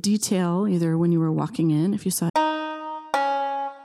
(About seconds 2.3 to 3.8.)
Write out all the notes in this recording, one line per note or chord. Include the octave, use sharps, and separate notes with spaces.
D#4
C#4